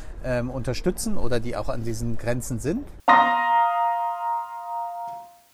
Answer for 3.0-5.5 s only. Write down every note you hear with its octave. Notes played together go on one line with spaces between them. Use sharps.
F5 A#5 C6 D#6 A#6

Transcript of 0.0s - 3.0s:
ähm, unterstützen oder die auch an diesen Grenzen sind.